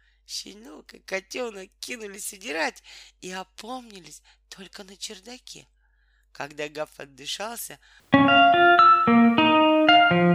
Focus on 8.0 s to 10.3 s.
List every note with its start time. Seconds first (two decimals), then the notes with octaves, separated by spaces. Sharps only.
8.14 C#4
8.28 F5
8.54 F4
8.79 E6
9.07 A#3
9.38 D#4
9.89 F5
10.11 F3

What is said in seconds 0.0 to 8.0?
Щенок и котенок кинулись удирать и опомнились только на чердаке. Когда Гаф отдышался,